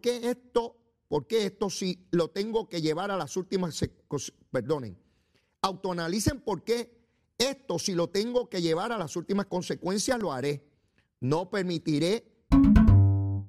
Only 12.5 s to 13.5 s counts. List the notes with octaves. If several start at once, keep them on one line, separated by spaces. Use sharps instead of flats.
C#4
G#3
A3
G2